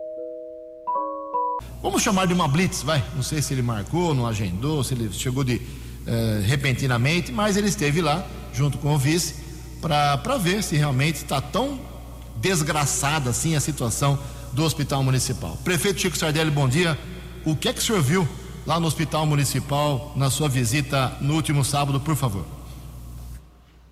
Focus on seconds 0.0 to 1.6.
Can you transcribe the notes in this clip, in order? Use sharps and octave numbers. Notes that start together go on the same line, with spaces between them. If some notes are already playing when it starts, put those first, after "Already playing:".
Already playing: E4 B4 D#5
E4 B4
B5
D#4 G#4 C#5 C#6
B4 B5